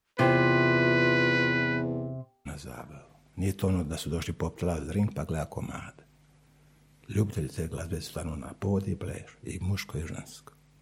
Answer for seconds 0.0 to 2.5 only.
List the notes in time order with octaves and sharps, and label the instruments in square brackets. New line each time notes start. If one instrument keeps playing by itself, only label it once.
[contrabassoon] E2 [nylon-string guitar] C3 [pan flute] F4 [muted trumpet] B4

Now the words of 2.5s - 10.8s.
na zabavu. Nije to ono da su došli pop drink pa gleda komade. Ljubitelji te glazbe stanu na podi i plešu, i muško i žensko.